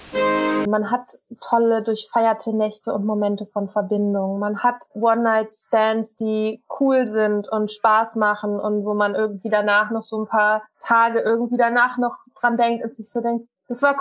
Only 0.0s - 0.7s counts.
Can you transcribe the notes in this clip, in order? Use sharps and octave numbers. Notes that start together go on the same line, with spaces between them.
D#3 G#3 C4 D#4 C5